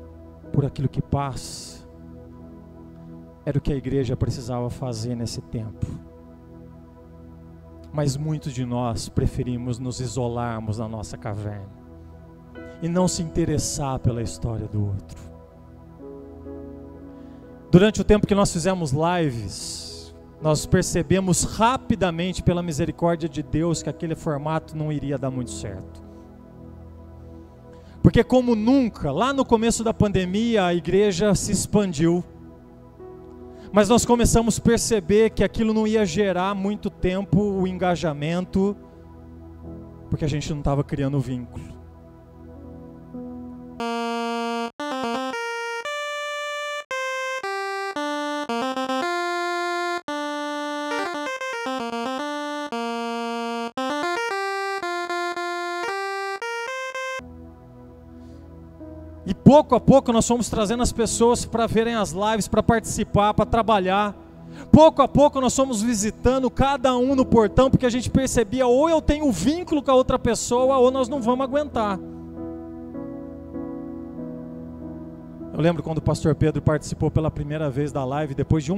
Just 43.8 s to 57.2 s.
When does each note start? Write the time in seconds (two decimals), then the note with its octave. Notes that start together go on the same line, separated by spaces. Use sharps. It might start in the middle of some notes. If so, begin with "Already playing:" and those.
Already playing: A#3
44.80 D4
44.91 C4
45.03 A#3
45.15 C4
45.33 A#4
45.85 D5
46.91 C5
47.43 G4
47.96 D4
48.49 A#3
48.62 C4
48.76 C4
48.89 C4
49.02 F4
50.08 D4
50.91 A#4
50.99 G4
51.05 F4
51.14 D4
51.26 C5
51.40 C5
51.53 A#4
51.66 C4
51.80 A#3
51.93 A#3
52.06 C4
52.19 D4
52.72 A#3
53.77 C4
53.90 D4
54.03 F4
54.17 A#4
54.31 G4
54.82 F4
55.09 F4
55.36 F4
55.83 A#4
55.88 G4
56.42 A#4
56.68 C5
56.94 C5